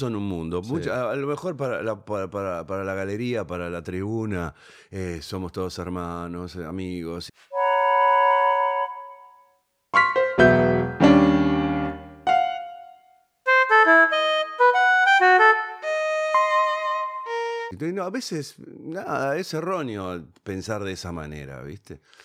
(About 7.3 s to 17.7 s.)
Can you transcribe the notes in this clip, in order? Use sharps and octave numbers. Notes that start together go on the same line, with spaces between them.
C#5 F#5 A#5 B5
C6 C#6 F6 B6
C5
E1 F#3 B3 E5 G6
D#2 G3 C#4 D4
F5 F#5
C5
A4
E4
D#5
B4
F#5
G5
F#4
A4
D#5
C6
A#4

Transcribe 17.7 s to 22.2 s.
Y no, a veces, nada, es erróneo pensar de esa manera, ¿viste?